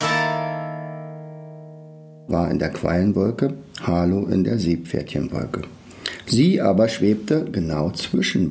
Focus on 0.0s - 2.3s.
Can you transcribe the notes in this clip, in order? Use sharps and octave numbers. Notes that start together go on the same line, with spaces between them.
D#3 A#3 E4 A4 A5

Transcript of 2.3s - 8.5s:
war in der Quallenwolke, Harlow in der Seepferdchenwolke. Sie aber schwebte genau zwischen